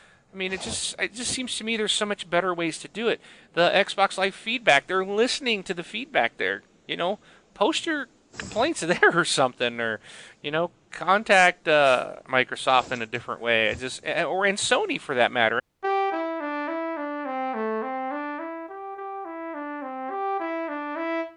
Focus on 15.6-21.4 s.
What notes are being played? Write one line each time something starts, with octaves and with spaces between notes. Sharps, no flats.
G4
E4
D4
E4
D4
C4
A3
C4
D4
E4
G4
G4
E4
D4
C4
G4
E4
D4
E4